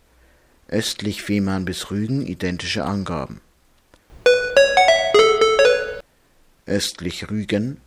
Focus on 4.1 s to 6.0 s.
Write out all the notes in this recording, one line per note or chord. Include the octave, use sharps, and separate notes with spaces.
B4
C#5
F#5
E5
G#4
A4
A4
C#5
B4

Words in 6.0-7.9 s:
östlich Rügen